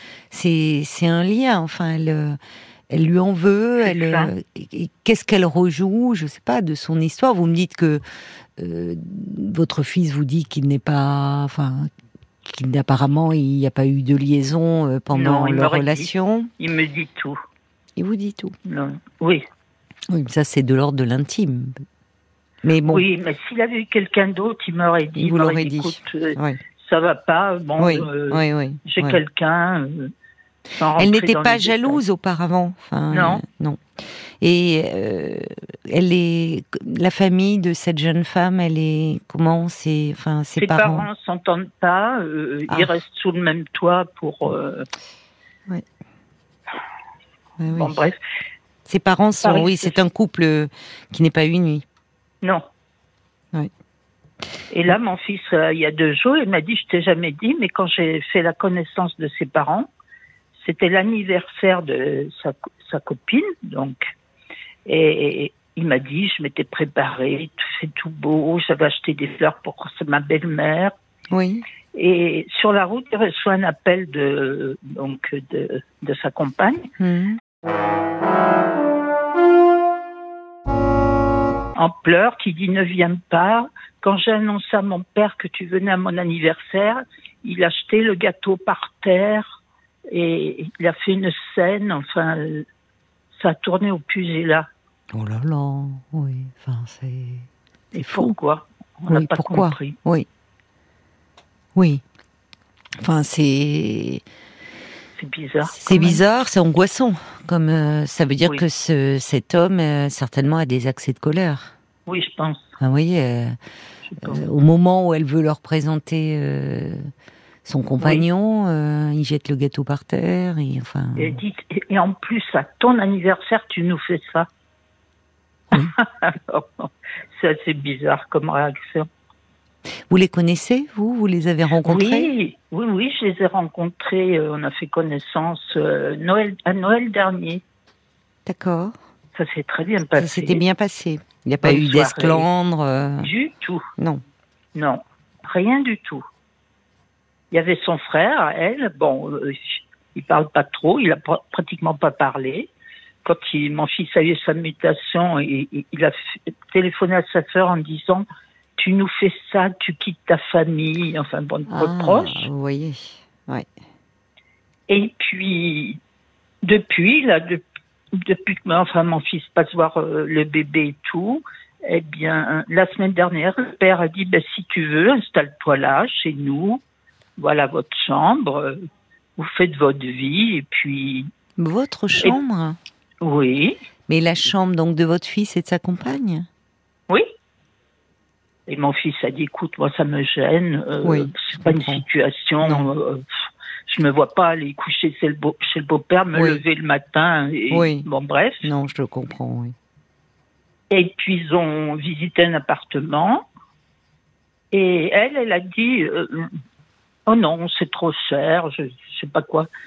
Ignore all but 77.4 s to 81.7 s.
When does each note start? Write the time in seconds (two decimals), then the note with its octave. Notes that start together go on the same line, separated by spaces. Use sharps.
77.64 G#2 E3
78.19 D#3 F3 F#3 G#3 E4
78.75 D4
79.35 F4
80.67 G#1 A#2 C#4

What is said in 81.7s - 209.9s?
en pleurs, qui dit ne viens pas. Quand j'ai annoncé à mon père que tu venais à mon anniversaire, il a jeté le gâteau par terre et il a fait une scène. Enfin, euh, ça a tourné au pugilat. Oh là là. Oui. Enfin, c'est. Et fou. pourquoi On Oui, pas pourquoi compris. Oui. Oui. Enfin, c'est. C'est bizarre. C'est bizarre, c'est angoissant. Comme euh, ça veut dire Oui. que ce, cet homme euh, certainement a des accès de colère. Oui, je pense. Enfin, vous voyez, euh, au moment où elle veut leur présenter son compagnon, il jette le gâteau par terre. Et, enfin, Et, elle dit, et- et en plus, à ton anniversaire, tu nous fais ça. Alors, c'est assez bizarre comme réaction. vous les connaissez, vous? Vous les avez rencontrés? Oui, oui, oui, je les ai rencontrés. euh, on a fait connaissance euh, Noël, à Noël dernier. D'accord. Ça s'est très bien Ça passé. s'était bien passé. Il n'y a pas Bonne eu d'esclandre. euh, Du tout. non. Non, rien du tout. Il y avait son frère, elle. Bon, il parle pas trop. Il a pr- pratiquement pas parlé. Quand il, mon fils a eu sa mutation, il, il- a téléphoné à sa sœur en disant "Tu nous fais ça, tu quittes ta famille." Enfin, bon, Ah, reproche. vous voyez. Ouais. Et puis, depuis, là, de- depuis que enfin, mon fils passe voir euh, le bébé et tout, eh bien, la semaine dernière, le père a dit, ben, si tu veux, installe-toi là, chez nous, voilà votre chambre, vous faites votre vie, et puis, Votre chambre? Oui, Mais la chambre donc de votre fils et de sa compagne? Oui. Et mon fils a dit, écoute, moi, ça me gêne, euh, Oui, c'est pas une situation, euh, je me vois pas aller coucher chez le, beau, chez le beau-père, me Oui. lever le matin, et, Oui. bon, bref. Non, je le comprends, oui. Et puis ils ont visité un appartement. Et elle, elle a dit euh, Oh non, c'est trop cher, je, je sais pas quoi.